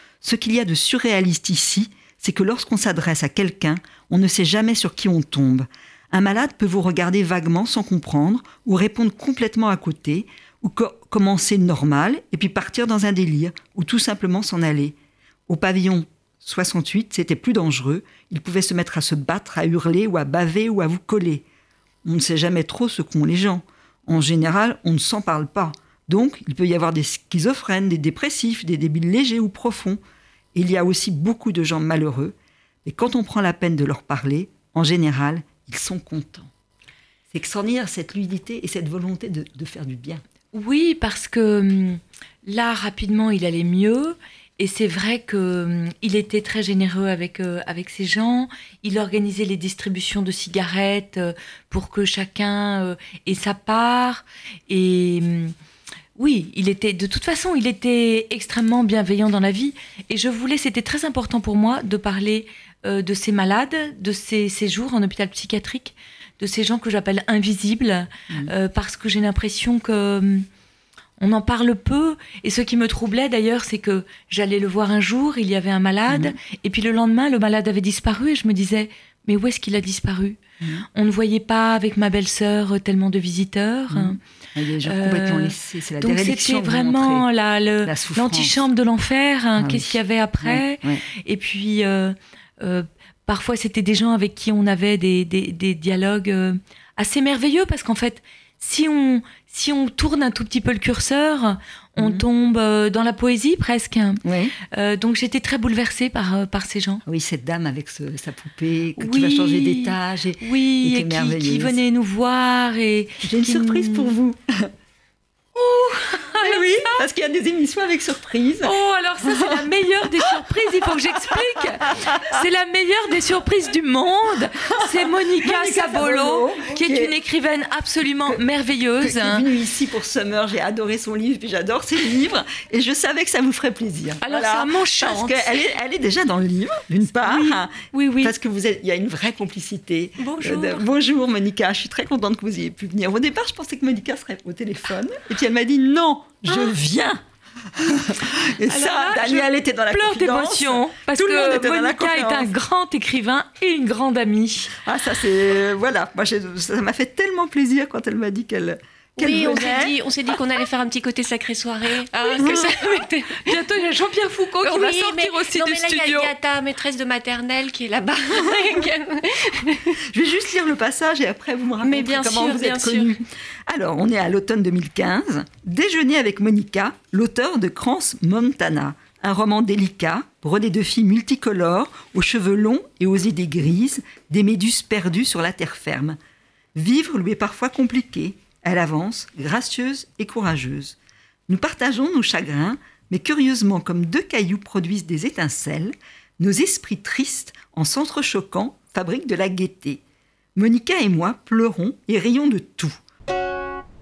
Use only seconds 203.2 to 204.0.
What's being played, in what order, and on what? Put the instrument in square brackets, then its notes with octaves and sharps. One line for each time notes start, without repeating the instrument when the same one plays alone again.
[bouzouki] C#4 F#4